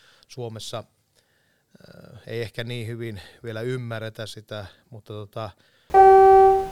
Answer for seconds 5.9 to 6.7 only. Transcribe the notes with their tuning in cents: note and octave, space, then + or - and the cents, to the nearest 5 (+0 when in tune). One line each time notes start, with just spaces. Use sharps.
G4 -30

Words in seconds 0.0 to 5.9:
Suomessa, äh, ei ehkä niin hyvin vielä ymmärretä sitä, mutta, tota,